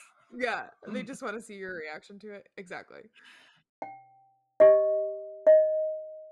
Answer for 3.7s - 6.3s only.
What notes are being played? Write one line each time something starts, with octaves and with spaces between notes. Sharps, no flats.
G5
G4 D#5
D#5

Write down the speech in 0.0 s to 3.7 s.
Yeah, they just want to see your reaction to it. Exactly.